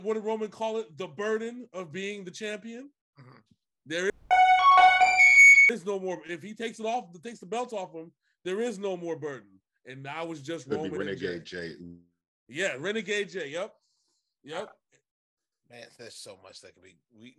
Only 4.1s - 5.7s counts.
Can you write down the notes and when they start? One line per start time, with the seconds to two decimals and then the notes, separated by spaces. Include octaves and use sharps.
4.31 F#5
4.59 C#6
4.77 F#5
5.01 D7
5.19 C#7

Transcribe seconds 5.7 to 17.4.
is no more. If he takes it off, takes the belts off him, there is no more burden and I was just Roman Renegade Jey. Jey. Yeah, Renegade Jey. Yep, yep. Man, there's so much that can be. We